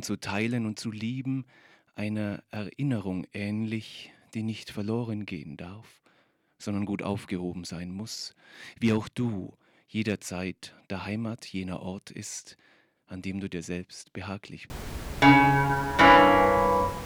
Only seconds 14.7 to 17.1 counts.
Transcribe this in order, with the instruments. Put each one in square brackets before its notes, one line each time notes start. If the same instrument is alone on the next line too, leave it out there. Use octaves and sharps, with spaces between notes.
[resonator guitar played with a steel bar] C#3
G2 E3 A#3 C#4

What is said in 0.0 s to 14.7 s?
zu teilen und zu lieben, einer Erinnerung ähnlich, die nicht verloren gehen darf, sondern gut aufgehoben sein muss, wie auch du jederzeit der Heimat jener Ort ist, an dem du dir selbst behaglich